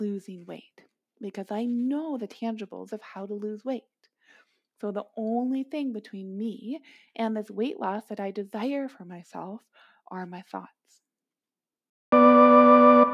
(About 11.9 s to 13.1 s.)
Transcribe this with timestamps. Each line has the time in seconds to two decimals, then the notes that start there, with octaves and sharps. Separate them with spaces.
12.12 B3 D5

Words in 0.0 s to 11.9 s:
losing weight because I know the tangibles of how to lose weight. So, the only thing between me and this weight loss that I desire for myself are my thoughts.